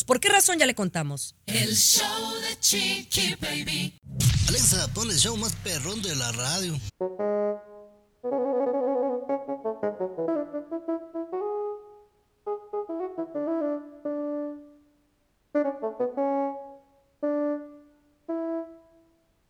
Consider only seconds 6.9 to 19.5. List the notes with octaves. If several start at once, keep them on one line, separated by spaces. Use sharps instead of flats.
F#3
G#3
B3
C#4
B3
C#4
B3
C#4
B3
C#4
B3
C#4
B3
C#4
B3
C#4
C#4
A3
G#3
F#3
E3
E4
D4
D4
E4
E4
E4
F#4
G#4
G#4
G#4
E4
F#4
E4
D4
E4
D4
D4
D4
C#4
A3
B3
C#4
D4
E4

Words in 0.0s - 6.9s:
¿Por qué razón ya le contamos? El show de Chiqui Baby. Alexa, pon el show más perrón de la radio.